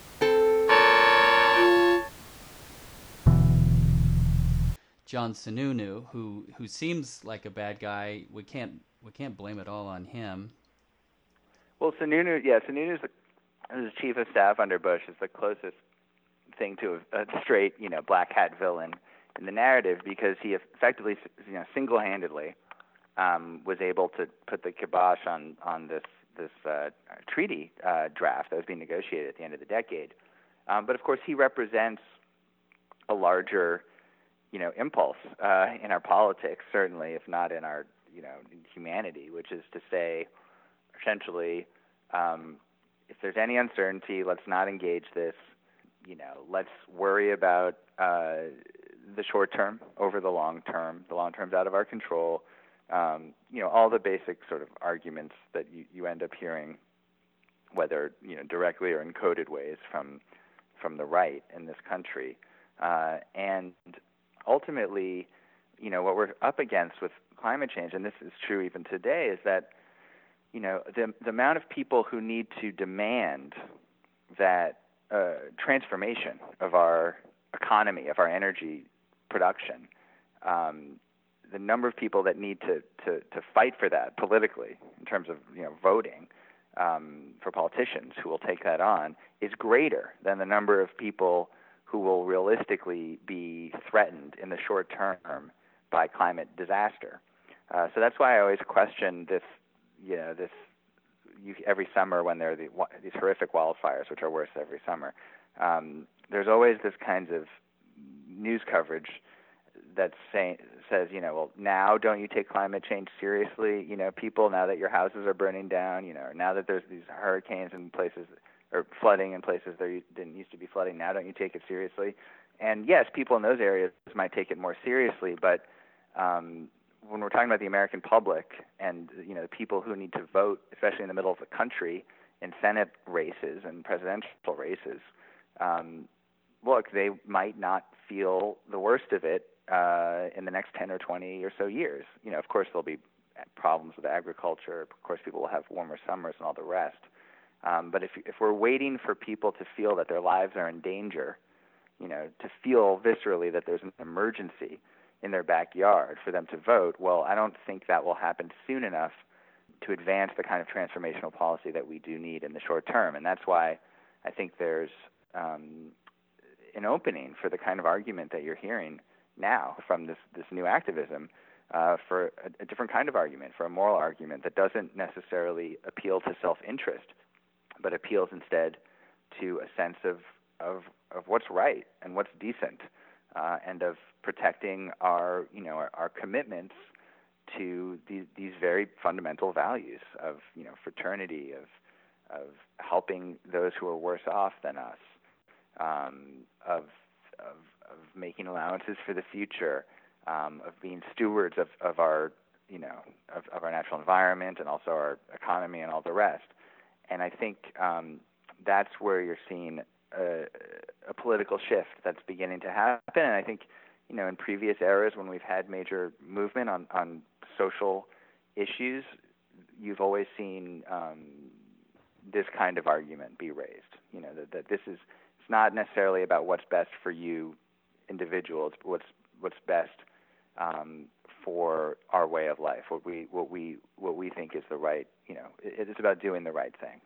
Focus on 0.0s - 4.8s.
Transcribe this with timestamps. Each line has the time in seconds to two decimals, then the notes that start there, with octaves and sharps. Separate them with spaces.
0.21 C4 A4
0.69 A#2 C#5 A5
1.57 F4
3.26 D#1 B2 D3 E3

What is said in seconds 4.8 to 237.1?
John Sununu, who who seems like a bad guy, we can't we can't blame it all on him. Well, Sununu, yeah, Sununu is the chief of staff under Bush is the closest thing to a, a straight, you know, black hat villain in the narrative because he effectively, you know, single-handedly um, was able to put the kibosh on on this this uh, treaty uh, draft that was being negotiated at the end of the decade. Um, but of course, he represents a larger, you know, impulse uh, in our politics, certainly, if not in our, you know, humanity, which is to say, essentially, um, if there's any uncertainty, let's not engage this. You know, let's worry about uh, the short term over the long term. The long term's out of our control um, you know, all the basic sort of arguments that you, you end up hearing, whether you know directly or in coded ways from from the right in this country, uh, and ultimately, you know, what we're up against with climate change, and this is true even today, is that you know the the amount of people who need to demand that uh, transformation of our economy, of our energy production, um, the number of people that need to, to, to fight for that politically in terms of you know voting um, for politicians who will take that on is greater than the number of people who will realistically be threatened in the short term by climate disaster. Uh, so that's why I always question this, you know, this you, every summer when there are the, these horrific wildfires, which are worse every summer. Um, there's always this kinds of news coverage that say, says, you know, well, now don't you take climate change seriously? You know, people now that your houses are burning down, you know, now that there's these hurricanes in places or flooding in places there didn't used to be flooding, now don't you take it seriously? And yes, people in those areas might take it more seriously, but um, when we're talking about the American public and you know the people who need to vote, especially in the middle of the country in Senate races and presidential races, um, look, they might not feel the worst of it uh, in the next 10 or 20 or so years. You know, of course, there'll be problems with agriculture. Of course, people will have warmer summers and all the rest. Um, but if if we're waiting for people to feel that their lives are in danger, you know, to feel viscerally that there's an emergency in their backyard for them to vote, well, I don't think that will happen soon enough to advance the kind of transformational policy that we do need in the short term. And that's why I think there's um, an opening for the kind of argument that you're hearing now from this this new activism uh, for a, a different kind of argument, for a moral argument that doesn't necessarily appeal to self-interest, but appeals instead to a sense of of of what's right and what's decent, uh, and of protecting our you know our, our commitments to these these very fundamental values of you know fraternity of of helping those who are worse off than us, um, of, of of making allowances for the future, um, of being stewards of, of our you know of, of our natural environment and also our economy and all the rest. And I think um, that's where you're seeing a, a political shift that's beginning to happen. And I think you know in previous eras when we've had major movement on on social issues, you've always seen um, this kind of argument be raised. You know that, that this is it's not necessarily about what's best for you individuals, but what's what's best um, for our way of life. What we what we what we think is the right. You know, it, it's about doing the right thing.